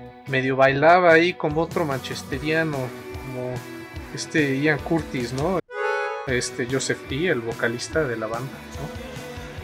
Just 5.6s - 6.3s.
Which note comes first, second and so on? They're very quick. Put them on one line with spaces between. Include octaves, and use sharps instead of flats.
B4 G#4 C#5 A4 G#5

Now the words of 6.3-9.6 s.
Este Joseph E, el vocalista de la banda, ¿no?